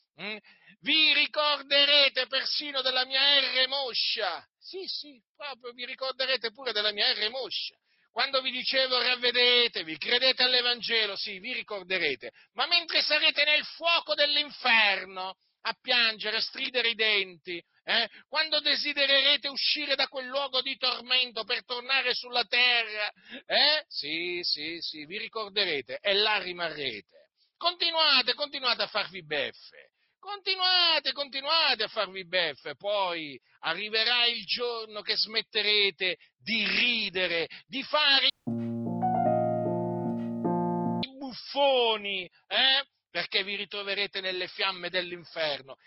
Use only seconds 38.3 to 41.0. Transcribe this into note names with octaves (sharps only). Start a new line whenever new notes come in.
A#2
F3
F#5
F5
A#2 D#5
F3
A#2
F3
A#2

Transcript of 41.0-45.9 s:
i buffoni, eh? perché vi ritroverete nelle fiamme dell'inferno.